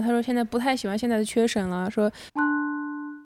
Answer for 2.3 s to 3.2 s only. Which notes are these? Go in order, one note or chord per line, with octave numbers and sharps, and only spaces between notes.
D4 A5 C6 F#6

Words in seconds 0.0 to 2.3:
他说现在不太喜欢现在的缺省了，说，